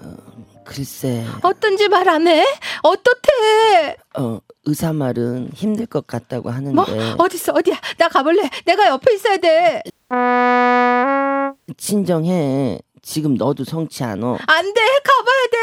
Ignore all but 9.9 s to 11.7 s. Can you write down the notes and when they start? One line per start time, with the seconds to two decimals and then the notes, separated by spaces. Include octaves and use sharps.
10.13 B3
11.04 C#4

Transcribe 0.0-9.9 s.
글쎄, 어떤지 말 안 해? 어떻대? 어, 의사 말은 힘들 것 같다고 하는데 뭐? 어딨어? 어디야? 나 가볼래. 내가 옆에 있어야 돼.